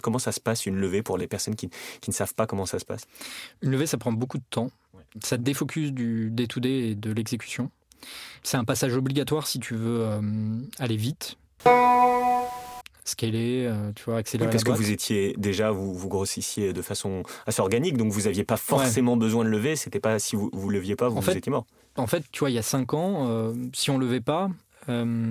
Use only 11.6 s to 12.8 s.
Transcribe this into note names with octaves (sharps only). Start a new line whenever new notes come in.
B3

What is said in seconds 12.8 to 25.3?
scaler, euh, tu vois, accélérer. parce que vous étiez déjà, vous, vous grossissiez de façon assez organique, donc vous n'aviez pas forcément besoin de lever. C'était pas si vous ne leviez pas, vous, vous étiez mort. En fait, tu vois, il y a cinq ans, euh, si on levait pas,